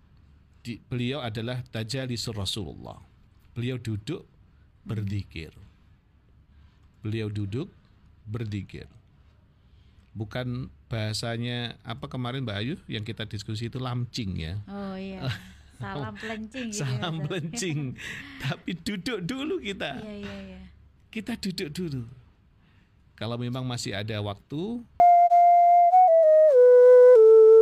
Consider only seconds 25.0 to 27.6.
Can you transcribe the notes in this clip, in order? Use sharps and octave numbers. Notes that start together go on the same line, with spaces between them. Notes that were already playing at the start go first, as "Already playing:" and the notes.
Already playing: F5
F5
F#5
E5
D#5
B4
A4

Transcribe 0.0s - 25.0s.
di, beliau adalah tajalisur Rasulullah. Beliau duduk berzikir beliau duduk berzikir bukan bahasanya apa kemarin Mbak Ayu yang kita diskusi itu lamcing ya? Oh iya. Salam pelencing gitu. salam pelencing. Tapi duduk dulu kita. Iya iya iya. Kita duduk dulu. Kalau memang masih ada waktu